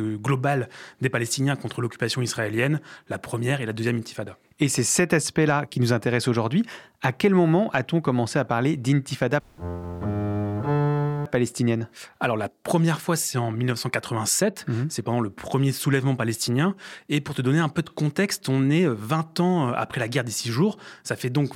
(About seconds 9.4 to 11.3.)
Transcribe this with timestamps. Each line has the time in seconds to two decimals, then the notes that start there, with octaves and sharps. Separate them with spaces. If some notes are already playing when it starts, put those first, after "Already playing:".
9.59 F2
10.00 G#2
10.64 D3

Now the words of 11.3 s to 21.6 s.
palestinienne? Alors la première fois, c'est en 1987, Mhm. c'est pendant le premier soulèvement palestinien. Et pour te donner un peu de contexte, on est euh, 20 ans euh, après la guerre des six jours. Ça fait donc